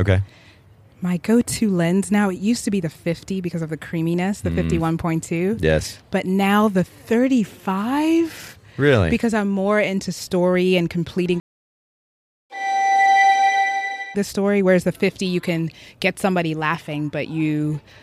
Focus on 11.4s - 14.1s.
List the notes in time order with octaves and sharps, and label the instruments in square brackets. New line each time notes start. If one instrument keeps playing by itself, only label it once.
[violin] G5 B6